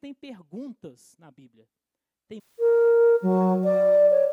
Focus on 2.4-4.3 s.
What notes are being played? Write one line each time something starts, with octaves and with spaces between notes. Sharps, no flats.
A#4
F#3
D5
C#5